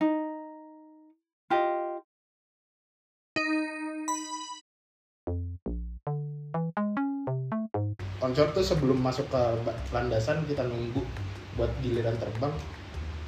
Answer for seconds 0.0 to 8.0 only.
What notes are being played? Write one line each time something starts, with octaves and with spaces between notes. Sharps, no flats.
D#4
F4 G4 D#5
D#4
B5
F2
A#1
D3
E3
G#3
C#4
C3
A3
G#2